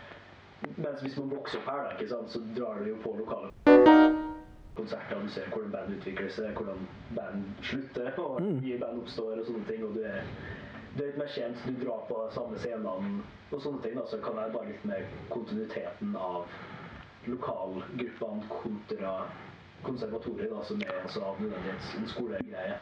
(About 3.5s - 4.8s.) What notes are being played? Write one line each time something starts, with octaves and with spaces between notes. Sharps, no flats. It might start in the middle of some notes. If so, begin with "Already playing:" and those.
B2 D4
A#3 D4 D#4 F#4 A#4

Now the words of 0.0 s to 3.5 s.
mens hvis man vokser opp her, da, ikke sant, så drar du jo på lokale